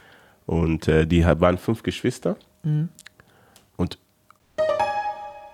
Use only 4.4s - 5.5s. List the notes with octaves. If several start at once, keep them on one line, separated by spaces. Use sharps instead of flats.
D#5
D5
G#5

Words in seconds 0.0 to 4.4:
und äh, die waren fünf Geschwister. Und